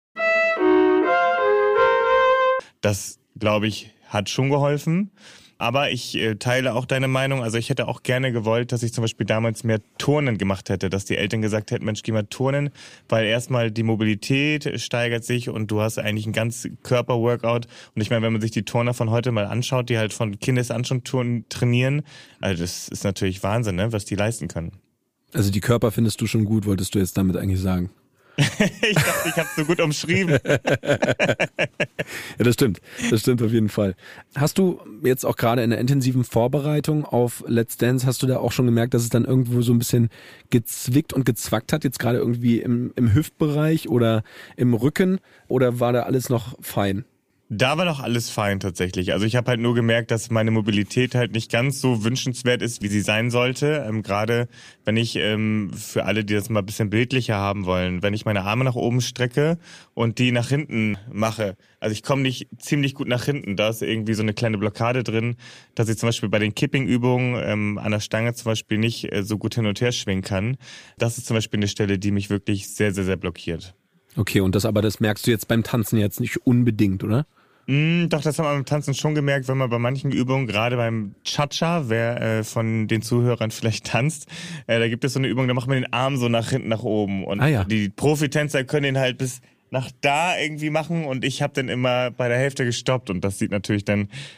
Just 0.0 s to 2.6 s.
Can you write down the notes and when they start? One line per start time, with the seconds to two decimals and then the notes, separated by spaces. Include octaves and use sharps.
0.18 E5
0.59 D#4 F#4
1.05 C5 F5
1.37 G#4 C5
1.74 A#4 C5
2.06 C5